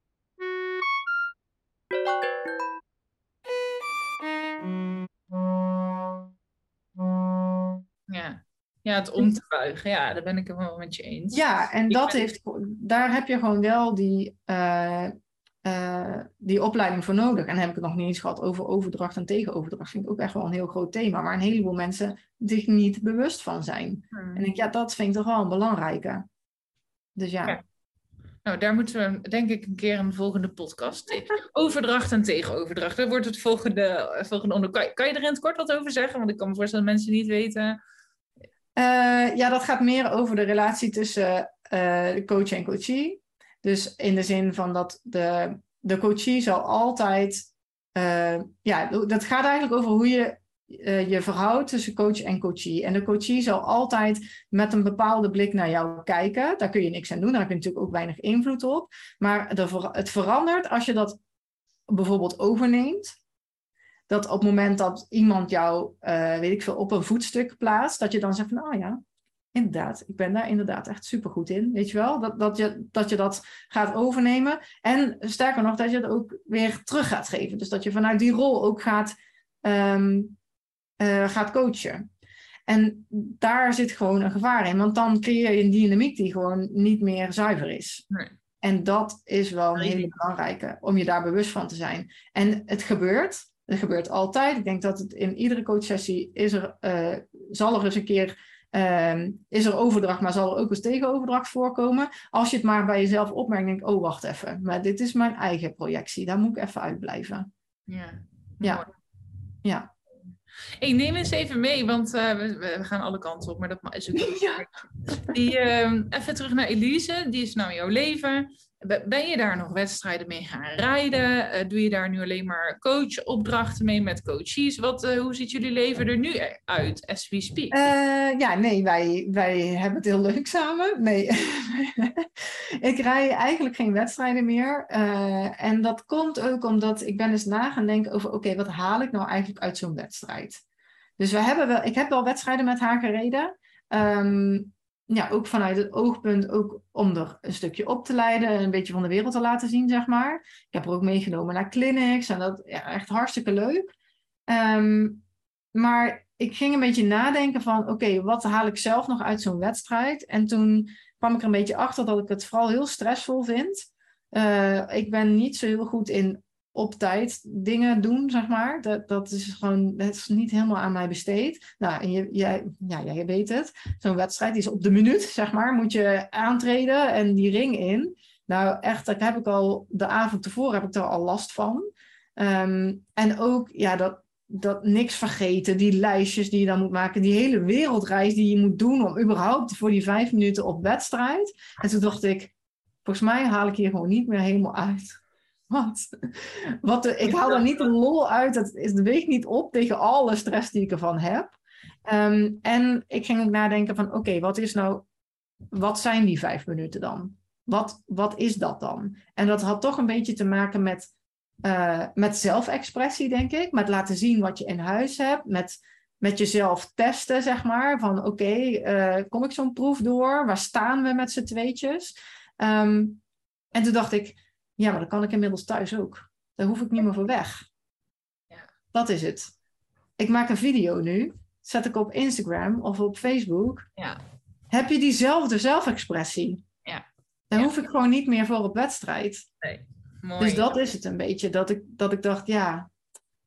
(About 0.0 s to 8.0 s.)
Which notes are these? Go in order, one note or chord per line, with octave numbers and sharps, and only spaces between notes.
F#4
C#6
F6
F#4 C5 D5
D5 G5 C#6 F#6
B4 C5 G#6 A6
E4 G6
B5
B4
D6
D#4
F#3
F#3
F#3